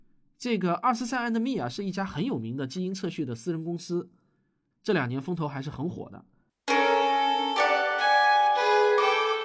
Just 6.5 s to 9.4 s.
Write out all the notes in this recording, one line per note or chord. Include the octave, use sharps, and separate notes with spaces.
C#4 A4 A#4
G4 D5 F#5
G#5
G#4 B4
A4 G5 D6